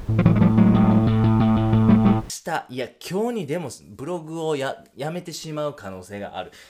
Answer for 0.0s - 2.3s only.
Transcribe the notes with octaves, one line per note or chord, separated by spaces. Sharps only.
A2
F3
A2 E3 F#3
G#3
A2 F3 G3
A2 F#3 G#3
A2
A2
A2
A2
A2
A2
A2
A2 G3 A3
A2 G3 A3